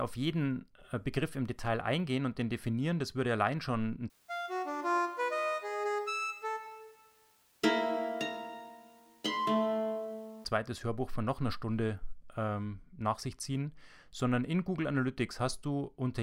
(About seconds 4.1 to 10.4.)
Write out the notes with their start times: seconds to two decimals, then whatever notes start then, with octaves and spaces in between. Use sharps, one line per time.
4.30 F5
4.50 F#4
4.66 D4
4.84 F4
5.18 B4
5.31 D#5
5.63 G#4
5.85 G#4
6.07 E6
6.43 A4
7.63 A#3 E4 A#4
8.21 A#5
9.24 B5 C6
9.47 A3